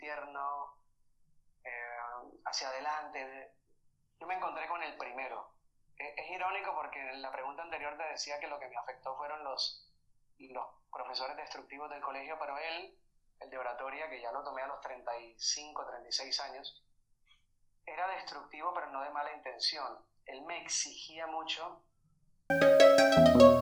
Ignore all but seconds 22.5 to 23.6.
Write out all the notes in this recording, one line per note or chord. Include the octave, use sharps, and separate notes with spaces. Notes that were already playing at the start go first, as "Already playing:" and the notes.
Already playing: E2 C#4 G5
C#4 D#5
C#4 E5
C#4 G5
E2 E5
D#5
B2 C#5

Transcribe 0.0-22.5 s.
tierno, eh, hacia adelante. Yo me encontré con el primero. Es, es irónico porque en la pregunta anterior te decía que lo que me afectó fueron los, los profesores destructivos del colegio, pero él el de oratoria, que ya lo tomé a los 35, 36 años, era destructivo, pero no de mala intención. Él me exigía mucho.